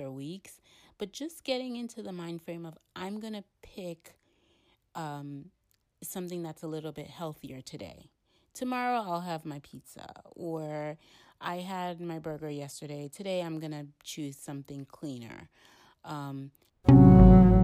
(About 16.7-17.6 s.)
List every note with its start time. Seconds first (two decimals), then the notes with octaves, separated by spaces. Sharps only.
16.89 A1 C3 F#3 C#4
17.19 G#1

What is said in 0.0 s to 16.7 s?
or weeks, but just getting into the mind frame of I'm going to pick um, something that's a little bit healthier today. Tomorrow I'll have my pizza, or I had my burger yesterday. Today I'm going to choose something cleaner. Um,